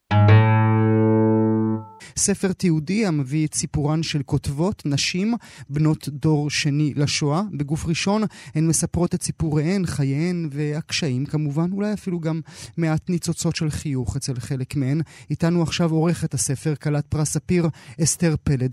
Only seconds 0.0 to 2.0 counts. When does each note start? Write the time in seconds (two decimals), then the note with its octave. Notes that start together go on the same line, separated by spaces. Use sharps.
0.11 G#2
0.28 A2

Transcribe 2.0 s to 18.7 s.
ספר תיעודי המביא את סיפורן של כותבות, נשים, בנות דור שני לשואה. בגוף ראשון הן מספרות את סיפוריהן, חייהן והקשיים כמובן, אולי אפילו גם מעט ניצוצות של חיוך אצל חלק מהן. איתנו עכשיו עורכת הספר, כלת פרס ספיר, אסתר פלד.